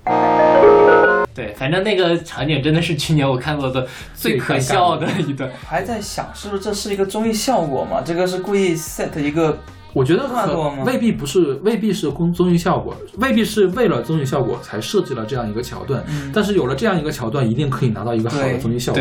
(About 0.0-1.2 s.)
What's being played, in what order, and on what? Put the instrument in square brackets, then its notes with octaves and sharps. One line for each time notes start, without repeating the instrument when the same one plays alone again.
[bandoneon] A#2 F3 A#3 D#4 [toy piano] F#5
[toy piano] F5
D#5
C#5
G#4
A#4
G#4
C5
A#4
[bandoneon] F#3 A#3 F4 [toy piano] C5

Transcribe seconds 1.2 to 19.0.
对，反正那个场景真的是去年我看过的最可笑的一段。还在想是不是这是一个综艺效果嘛？这个是故意 set 一个 我觉得可未必不是，未必是公综艺效果，未必是为了综艺效果才设计了这样一个桥段。嗯但是有了这样一个桥段，一定可以拿到一个好的综艺效果。